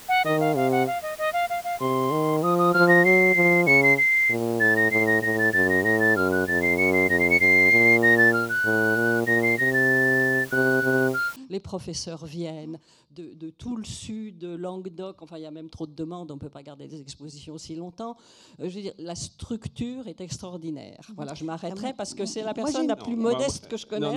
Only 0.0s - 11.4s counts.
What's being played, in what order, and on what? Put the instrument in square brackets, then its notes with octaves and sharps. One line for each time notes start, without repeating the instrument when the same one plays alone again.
[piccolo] F#5
[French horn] D#3 [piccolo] D#5
[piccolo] F5
[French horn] C3 [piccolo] F5
[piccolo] F#5
F5
D#5
D#5
F5
F5
F5
[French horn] C3 [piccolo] C6
[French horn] D#3
[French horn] F3 [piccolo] D#6
[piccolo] D#6
[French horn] F3 [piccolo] F6
[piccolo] A#6
[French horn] F#3 [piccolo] C7
[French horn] F3
[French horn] C#3 [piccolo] C#7
[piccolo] C7
C7
[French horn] A#2
[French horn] A2 [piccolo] A6
[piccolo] A#6
[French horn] A2 [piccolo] C7
[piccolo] A#6
[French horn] A2 [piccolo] A#6
[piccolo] A6
[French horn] F#2 [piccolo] A6
[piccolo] A#6
[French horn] A2 [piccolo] A#6
[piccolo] A6
[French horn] F#2 [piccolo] F6
[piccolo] F#6
[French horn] F2 [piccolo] A6
[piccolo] C7
[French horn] F#2 [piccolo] C#7
[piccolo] C7
[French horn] F2 [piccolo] A#6
[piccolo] C7
C#7
[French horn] F#2 [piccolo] C7
[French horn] A#2
[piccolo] A#6
A6
F6
F#6
[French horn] A2
A#2
[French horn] A#2 [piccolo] A#6
[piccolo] C7
[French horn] C3 [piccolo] A#6
[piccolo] A6
[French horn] C3 [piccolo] F#6
[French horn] C3
[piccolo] F6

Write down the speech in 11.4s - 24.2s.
Les professeurs viennent de, tout le sud, de Languedoc. Enfin, il y a même trop de demandes. On ne peut pas garder des expositions aussi longtemps. je veux dire, la structure est extraordinaire. Voilà, je m'arrêterai parce que c'est la personne la plus modeste que je connaisse.